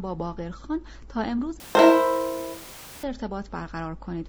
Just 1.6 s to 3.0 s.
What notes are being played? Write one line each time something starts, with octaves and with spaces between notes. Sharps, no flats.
E4 A#4 C5